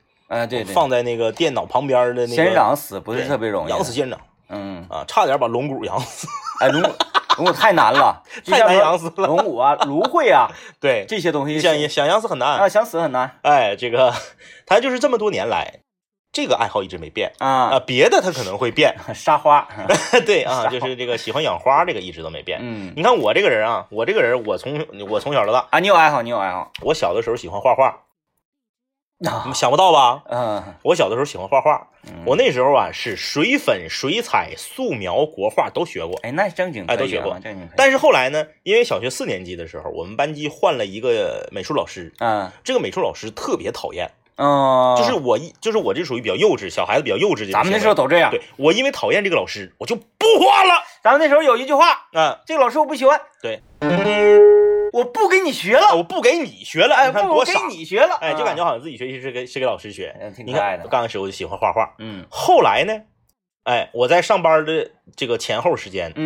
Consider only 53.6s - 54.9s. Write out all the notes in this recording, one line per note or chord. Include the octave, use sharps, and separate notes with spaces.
D3
F3
G3
G#3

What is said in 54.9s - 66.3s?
我不给你学了，我不给你学了，哎，不给，你学了，哎，就感觉啊好像自己学习是给是给老师学。你可爱的。看，刚开始我就喜欢画画，嗯。后来呢，哎，我在上班的这个前后时间，嗯。